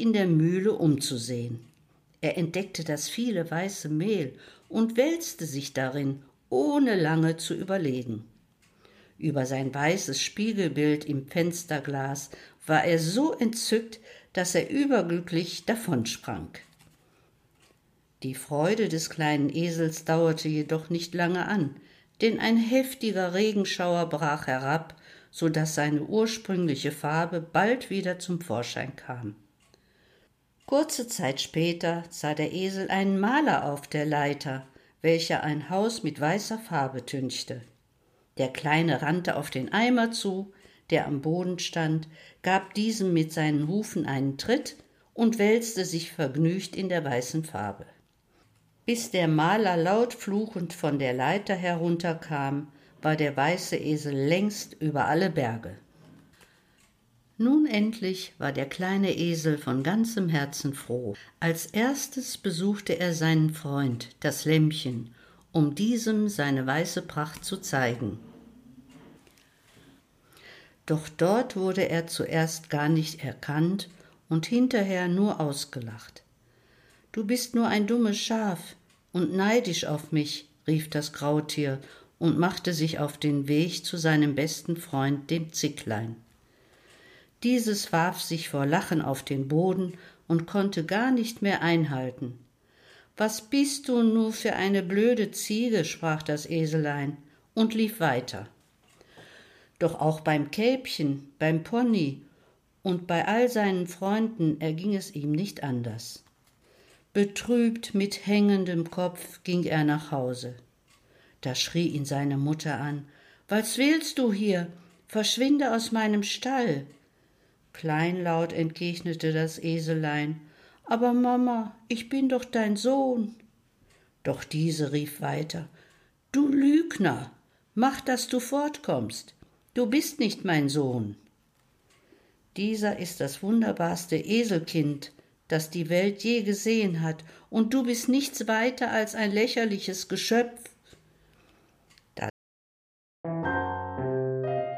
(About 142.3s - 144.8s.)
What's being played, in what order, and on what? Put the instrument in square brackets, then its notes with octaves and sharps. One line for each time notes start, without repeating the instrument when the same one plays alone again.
[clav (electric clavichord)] E3
[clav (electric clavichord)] F#2 F#4 C5 [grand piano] A5 A#5 G6
[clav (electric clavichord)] C3
[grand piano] D#5 F5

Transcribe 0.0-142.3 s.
in der Mühle umzusehen. Er entdeckte das viele weiße Mehl und wälzte sich darin, ohne lange zu überlegen. Über sein weißes Spiegelbild im Fensterglas war er so entzückt, dass er überglücklich davonsprang. Die Freude des kleinen Esels dauerte jedoch nicht lange an, denn ein heftiger Regenschauer brach herab, so dass seine ursprüngliche Farbe bald wieder zum Vorschein kam. Kurze Zeit später sah der Esel einen Maler auf der Leiter, welcher ein Haus mit weißer Farbe tünchte. Der Kleine rannte auf den Eimer zu, der am Boden stand, gab diesem mit seinen Hufen einen Tritt und wälzte sich vergnügt in der weißen Farbe. Bis der Maler laut fluchend von der Leiter herunterkam, war der weiße Esel längst über alle Berge. Nun endlich war der kleine Esel von ganzem Herzen froh. Als erstes besuchte er seinen Freund, das Lämmchen, um diesem seine weiße Pracht zu zeigen. Doch dort wurde er zuerst gar nicht erkannt und hinterher nur ausgelacht. Du bist nur ein dummes Schaf und neidisch auf mich, rief das Grautier und machte sich auf den Weg zu seinem besten Freund, dem Zicklein. Dieses warf sich vor Lachen auf den Boden und konnte gar nicht mehr einhalten. Was bist du nur für eine blöde Ziege, sprach das Eselein und lief weiter. Doch auch beim Kälbchen, beim Pony und bei all seinen Freunden erging es ihm nicht anders. Betrübt mit hängendem Kopf ging er nach Hause. Da schrie ihn seine Mutter an Was willst du hier? Verschwinde aus meinem Stall. Kleinlaut entgegnete das Eselein aber Mama, ich bin doch dein Sohn. Doch diese rief weiter Du Lügner, mach, dass du fortkommst, du bist nicht mein Sohn. Dieser ist das wunderbarste Eselkind, das die Welt je gesehen hat, und du bist nichts weiter als ein lächerliches Geschöpf. Da